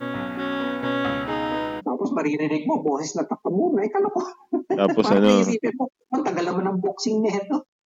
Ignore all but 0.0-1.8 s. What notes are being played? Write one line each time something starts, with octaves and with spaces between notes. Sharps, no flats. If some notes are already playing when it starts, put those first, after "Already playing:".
Already playing: B2 C#4
B1
C#4 F#4
B3
B2 C#4
C#2
D#4 G#4
B3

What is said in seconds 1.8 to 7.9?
Tapos maririnig mo, boses na Takamura. Eh, kaloko. tapos ano, iisipin mo, ang tagal naman ng boxing nito.